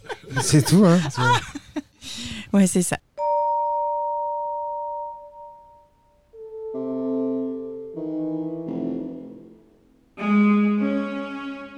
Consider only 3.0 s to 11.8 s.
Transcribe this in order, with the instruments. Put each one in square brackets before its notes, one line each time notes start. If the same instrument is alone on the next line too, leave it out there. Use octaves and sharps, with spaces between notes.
[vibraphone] D5 A#5
[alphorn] A4
[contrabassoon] C3
[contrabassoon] D#3 [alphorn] E3
[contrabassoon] F1
[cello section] G#3
C#4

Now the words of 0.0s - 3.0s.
C'est tout. Hein. Ouais, c'est ça.